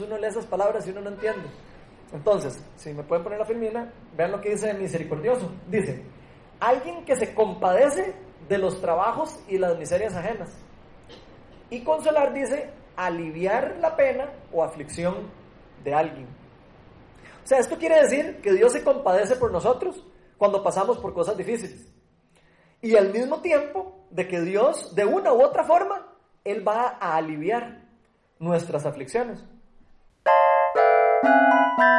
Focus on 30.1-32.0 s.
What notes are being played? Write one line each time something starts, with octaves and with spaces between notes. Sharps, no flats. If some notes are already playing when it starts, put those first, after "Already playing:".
C#5 D#5 F5 A5 C6
A4 B4 D5 E5 F5 G5
C4 C#4 E5 F5 G#5 F#6
B5
B3 E5 B5 G6 A6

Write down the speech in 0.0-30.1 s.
uno lee esas palabras y uno no entiende. Entonces, si me pueden poner la filmina, vean lo que dice misericordioso. Dice, alguien que se compadece de los trabajos y las miserias ajenas. Y consolar dice aliviar la pena o aflicción de alguien. O sea, esto quiere decir que Dios se compadece por nosotros cuando pasamos por cosas difíciles. Y al mismo tiempo de que Dios, de una u otra forma, Él va a aliviar nuestras aflicciones.